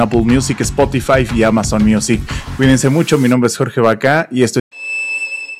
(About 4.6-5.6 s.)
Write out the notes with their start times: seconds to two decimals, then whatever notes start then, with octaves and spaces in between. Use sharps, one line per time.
4.76 E7